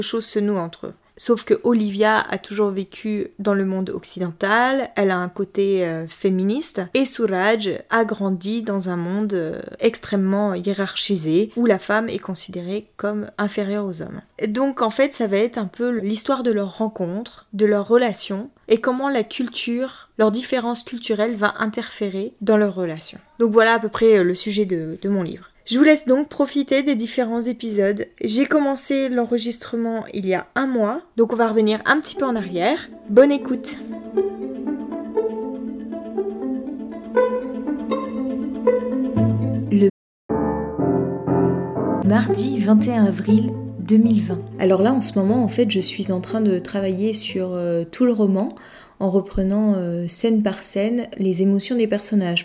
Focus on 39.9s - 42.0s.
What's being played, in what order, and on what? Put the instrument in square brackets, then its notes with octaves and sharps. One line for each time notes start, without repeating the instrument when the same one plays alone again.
[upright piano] D2 D3 F3 A3
F2 C3 G3 D4 F4
F2 C3 G3 D4 F4
G2 F3 A3 C4 D#4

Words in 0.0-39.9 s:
chose se noue entre eux. Sauf que Olivia a toujours vécu dans le monde occidental, elle a un côté euh, féministe, et Suraj a grandi dans un monde euh, extrêmement hiérarchisé, où la femme est considérée comme inférieure aux hommes. Donc en fait, ça va être un peu l'histoire de leur rencontre, de leur relation, et comment la culture, leur différence culturelle va interférer dans leur relation. Donc voilà à peu près euh, le sujet de mon livre. Je vous laisse donc profiter des différents épisodes. J'ai commencé l'enregistrement il y a un mois, donc on va revenir un petit peu en arrière. Bonne écoute Le